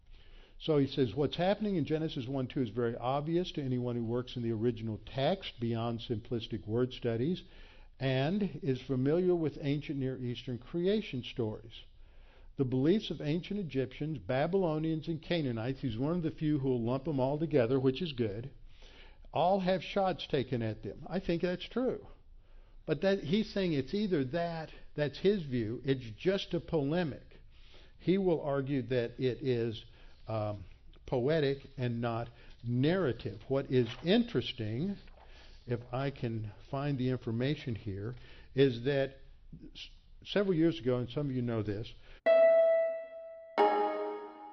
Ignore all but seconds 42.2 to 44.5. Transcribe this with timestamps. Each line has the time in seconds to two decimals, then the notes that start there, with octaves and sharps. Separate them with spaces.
42.26 E5
43.58 D#4 G#4